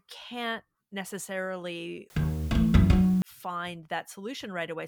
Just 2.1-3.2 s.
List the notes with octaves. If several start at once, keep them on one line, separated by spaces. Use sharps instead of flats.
D#2
E3 A3
F#2 E3
F#3 D#4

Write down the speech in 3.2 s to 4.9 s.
find that solution right away.